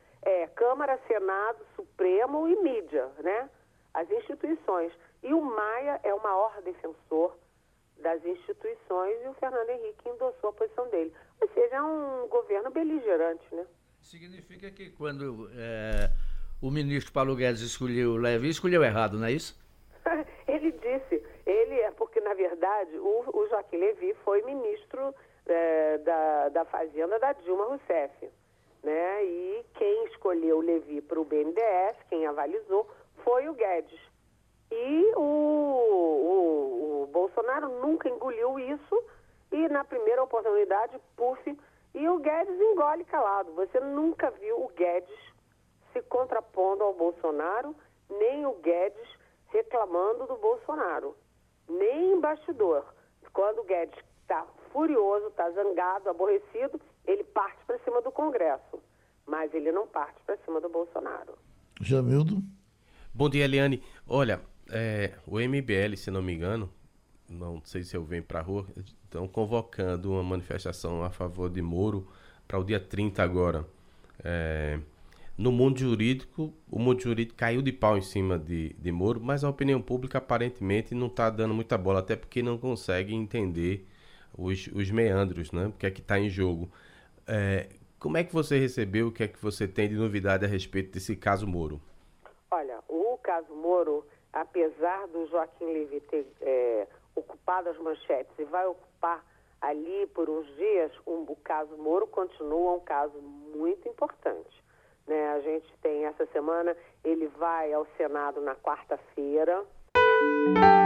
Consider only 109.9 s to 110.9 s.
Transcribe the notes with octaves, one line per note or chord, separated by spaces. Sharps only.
A4 B4
D4
F#3
A4
G4